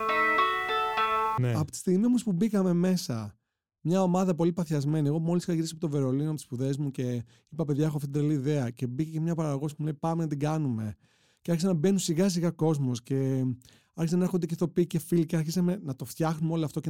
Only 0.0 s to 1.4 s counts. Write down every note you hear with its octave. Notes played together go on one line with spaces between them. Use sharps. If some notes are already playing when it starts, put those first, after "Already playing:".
Already playing: A3
D#4 E5
F#4
A4
A3